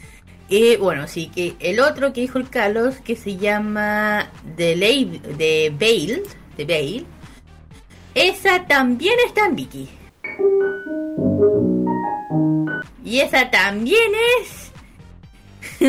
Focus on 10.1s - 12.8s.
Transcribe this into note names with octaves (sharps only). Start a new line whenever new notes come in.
C#7
G4
F#6
D#4
G1
G#3
B1
A#5
G#5
D#3
F#6